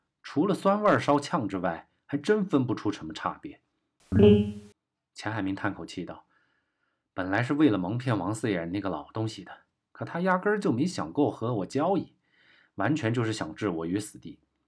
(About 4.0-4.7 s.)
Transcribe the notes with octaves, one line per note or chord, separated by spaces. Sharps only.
F#2 A2 G3 G#3